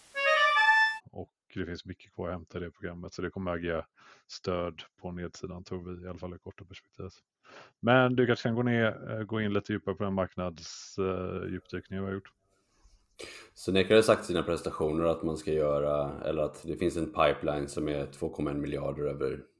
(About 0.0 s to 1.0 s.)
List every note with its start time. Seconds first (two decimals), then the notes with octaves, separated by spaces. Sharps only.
0.16 C#5
0.26 D#5
0.36 D5
0.46 D6
0.56 A5